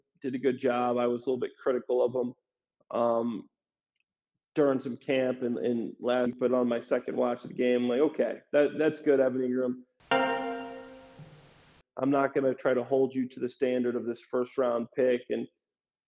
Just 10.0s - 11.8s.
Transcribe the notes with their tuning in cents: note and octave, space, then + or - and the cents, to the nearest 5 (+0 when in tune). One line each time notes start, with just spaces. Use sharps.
C4 +0 A#4 +0 F5 -15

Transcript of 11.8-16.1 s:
I'm not going to try to hold you to the standard of this first round pick. And,